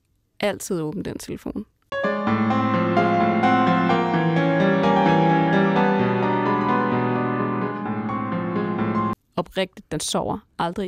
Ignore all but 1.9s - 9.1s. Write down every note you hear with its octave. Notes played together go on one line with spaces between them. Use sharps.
C#5
G#3 D5
A2
C4
F3
G#3 F5
A2
C4 F#5
F3
A#3 G5
E3
C#4
G3
A#3 G#5
G5
E3 G#5
C#4
G3
B3 A5
B2
D4 A#5
G#3 B5
B5
B3 C6
B2
D4
G#3
G#3
A2
C4 C#6
F3
G#3
A2
C6